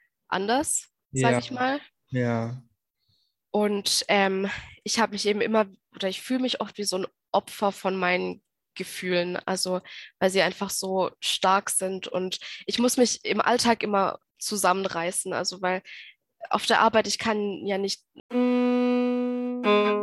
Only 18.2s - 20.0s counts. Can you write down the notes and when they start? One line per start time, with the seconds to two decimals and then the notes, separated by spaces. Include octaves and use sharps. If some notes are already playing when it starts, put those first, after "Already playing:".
18.32 B3
19.64 G#3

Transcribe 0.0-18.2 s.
anders, sage ja. ich mal. Ja. Und ähm, ich habe mich eben immer, oder ich fühle mich oft wie so ein Opfer von meinen Gefühlen, also weil sie einfach so stark sind und ich muss mich im Alltag immer zusammenreißen, also weil auf der Arbeit, ich kann ja nicht